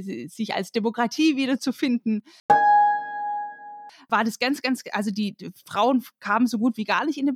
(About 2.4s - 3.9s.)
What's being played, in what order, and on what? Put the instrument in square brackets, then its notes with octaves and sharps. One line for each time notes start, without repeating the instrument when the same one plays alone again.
[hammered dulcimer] G#5